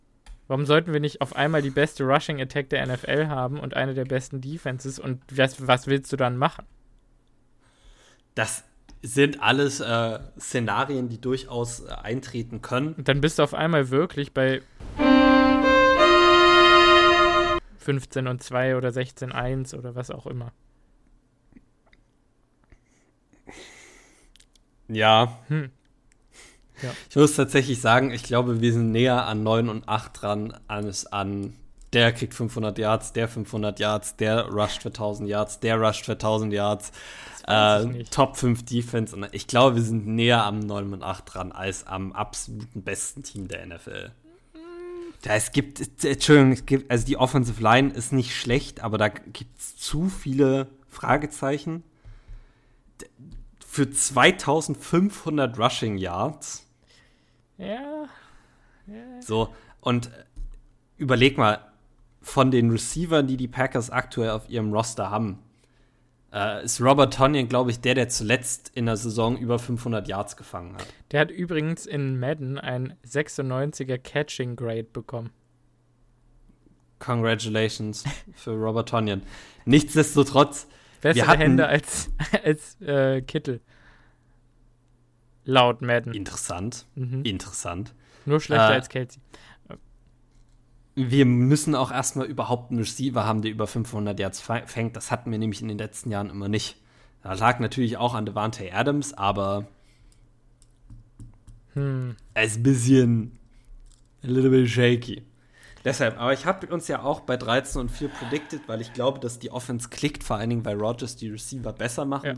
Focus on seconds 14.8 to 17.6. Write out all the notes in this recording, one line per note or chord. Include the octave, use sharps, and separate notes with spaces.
C4 D4
C5
F4 D#5